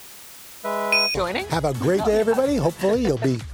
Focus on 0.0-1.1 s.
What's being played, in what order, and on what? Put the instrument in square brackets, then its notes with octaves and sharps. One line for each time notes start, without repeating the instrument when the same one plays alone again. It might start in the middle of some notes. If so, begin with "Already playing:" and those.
[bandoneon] G#3 B4 E5
[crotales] D#7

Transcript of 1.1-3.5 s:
joining? have a great day, everybody. Hopefully, you'll be